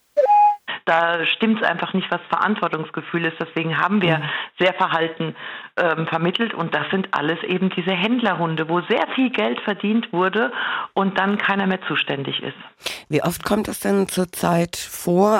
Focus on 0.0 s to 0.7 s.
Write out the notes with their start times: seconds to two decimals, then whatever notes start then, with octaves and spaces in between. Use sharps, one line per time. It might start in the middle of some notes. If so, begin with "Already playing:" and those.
0.17 D5
0.22 C5
0.27 G#5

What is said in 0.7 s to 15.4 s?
Da stimmt es einfach nicht, was Verantwortungsgefühl ist. Deswegen haben wir mhm. sehr verhalten ähm, vermittelt und das sind alles eben diese Händlerhunde, wo sehr viel Geld verdient wurde und dann keiner mehr zuständig ist. Wie oft kommt das denn zurzeit vor?